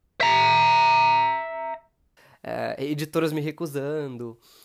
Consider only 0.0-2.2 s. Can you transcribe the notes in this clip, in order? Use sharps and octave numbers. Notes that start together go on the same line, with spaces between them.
E5 A#5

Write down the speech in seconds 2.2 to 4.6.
uh, editoras me recusando